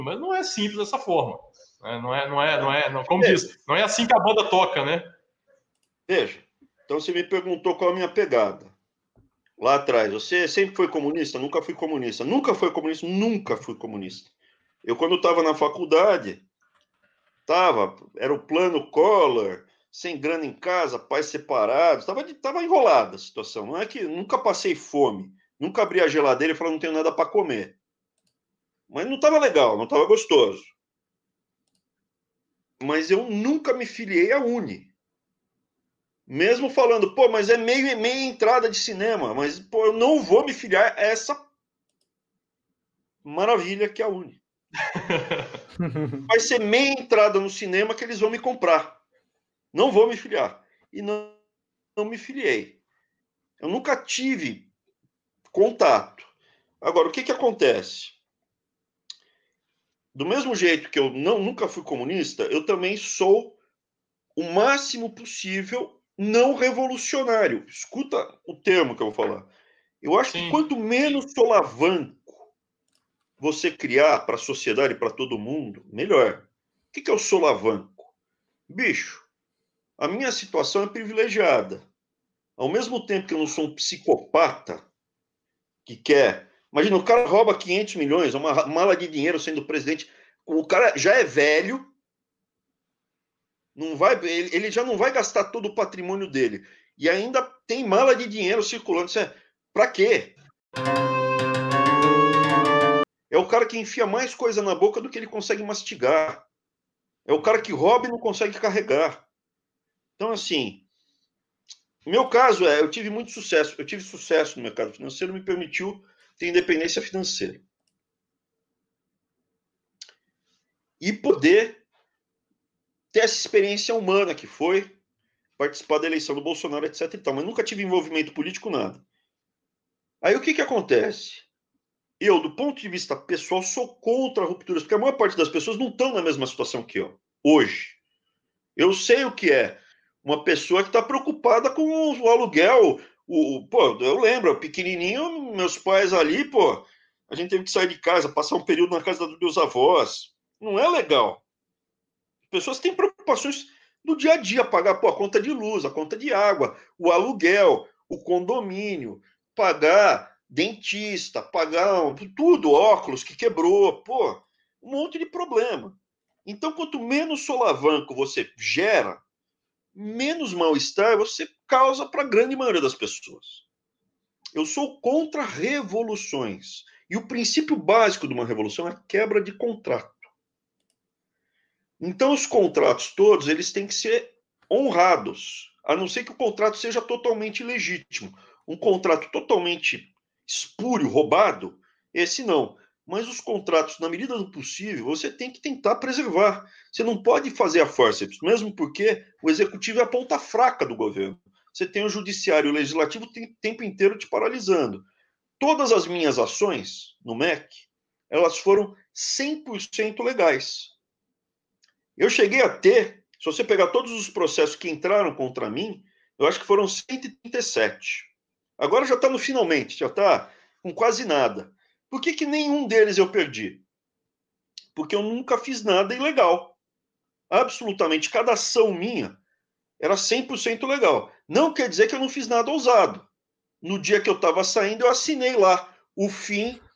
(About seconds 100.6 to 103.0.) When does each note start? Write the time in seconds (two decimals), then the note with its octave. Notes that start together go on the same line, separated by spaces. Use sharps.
100.76 C3 C5
100.85 C#3
100.96 C3
101.39 C3
101.54 C3
101.70 C#3 C#5
101.86 D3
102.02 D#3
102.33 D#3
102.43 D3
102.49 C#3
102.65 D3 D5
102.81 C#3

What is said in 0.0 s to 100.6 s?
Mas não é simples dessa forma. Né? Não é, não é, não é, não, como diz, não é assim que a banda toca, né? Veja. Então você me perguntou qual a minha pegada lá atrás. Você sempre foi comunista? Nunca fui comunista. Nunca foi comunista? Nunca fui comunista. Eu, quando estava na faculdade, tava, era o plano Collor, sem grana em casa, pais separados, estava tava enrolada a situação. Não é que nunca passei fome, nunca abri a geladeira e falei, não tenho nada para comer. Mas não estava legal, não estava gostoso. Mas eu nunca me filiei à Uni. Mesmo falando, pô, mas é meio meia entrada de cinema, mas pô, eu não vou me filiar a essa maravilha que é a Uni. Vai ser meia entrada no cinema que eles vão me comprar. Não vou me filiar. E não, não me filiei. Eu nunca tive contato. Agora, o que, que acontece? Do mesmo jeito que eu não, nunca fui comunista, eu também sou o máximo possível não revolucionário. Escuta o termo que eu vou falar. Eu acho Sim. que quanto menos solavanco você criar para a sociedade, para todo mundo, melhor. O que é o solavanco? Bicho, a minha situação é privilegiada. Ao mesmo tempo que eu não sou um psicopata que quer. Imagina, o cara rouba 500 milhões, uma mala de dinheiro sendo presidente. O cara já é velho, não vai, ele, ele já não vai gastar todo o patrimônio dele. E ainda tem mala de dinheiro circulando. Isso é, pra quê?